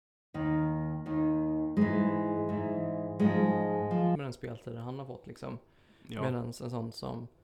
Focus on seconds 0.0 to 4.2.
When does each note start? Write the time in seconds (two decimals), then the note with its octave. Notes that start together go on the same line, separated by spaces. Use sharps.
0.34 D#2 D#3
1.06 D#2 D#3
1.77 G#2 E3 G#3
2.49 G#2 E3
3.20 G#2 F3 G#3
3.91 F3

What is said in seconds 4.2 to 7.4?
med den speltiden han har fått liksom. Ja, Medan en sån som